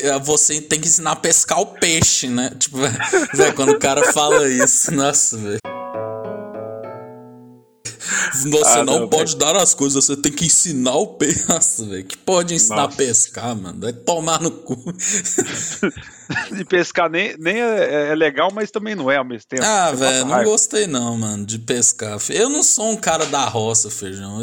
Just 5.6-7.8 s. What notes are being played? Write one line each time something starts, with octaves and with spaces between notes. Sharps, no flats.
B3 C#5
A2
G#3
A2
B2 A4